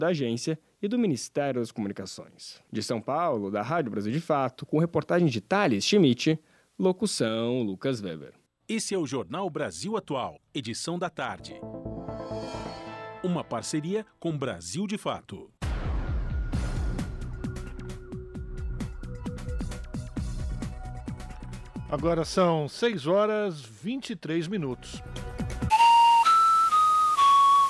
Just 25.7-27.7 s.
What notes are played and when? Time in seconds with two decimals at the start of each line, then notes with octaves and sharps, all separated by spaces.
25.71 A5
25.78 A#5
26.25 E6
26.71 D#6
27.17 C#6